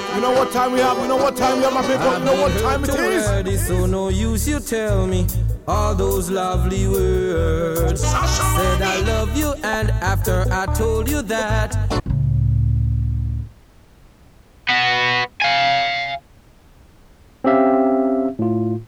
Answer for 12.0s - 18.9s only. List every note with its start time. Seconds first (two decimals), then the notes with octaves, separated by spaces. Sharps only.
12.06 C#2 A2
14.69 B3 F#4
15.42 F5 G#5
17.44 C4 C#4 G4 E5 F5
18.39 A2 F4